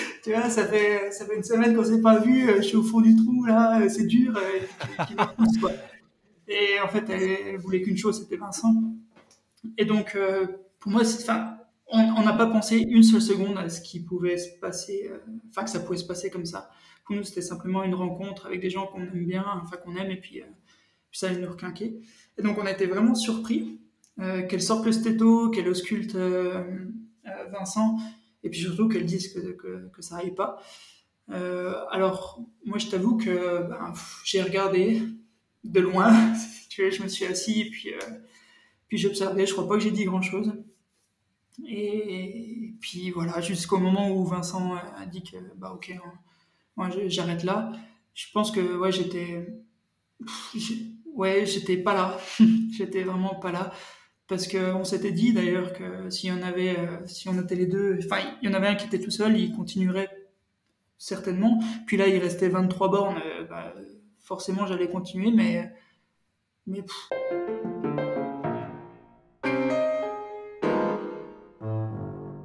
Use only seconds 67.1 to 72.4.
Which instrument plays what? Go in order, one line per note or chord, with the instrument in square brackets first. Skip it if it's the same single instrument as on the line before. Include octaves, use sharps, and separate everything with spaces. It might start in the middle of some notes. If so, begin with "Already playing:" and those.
[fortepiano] C5
F4
A3
F3
D3
C5
C#3
A#1
[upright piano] C3 C4 C#4 G6 C7 D7
D#5
G#4
D#3 F3 G3 G#3 A#3 B3
[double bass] A2
G1